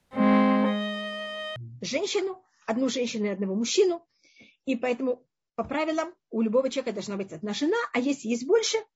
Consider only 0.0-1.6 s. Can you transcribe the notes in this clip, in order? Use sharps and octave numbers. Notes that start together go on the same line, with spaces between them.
G#3 C4
D#5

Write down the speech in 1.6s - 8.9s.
женщину, одну женщину и одного мужчину. И поэтому по правилам у любого человека должна быть одна жена, а если есть больше,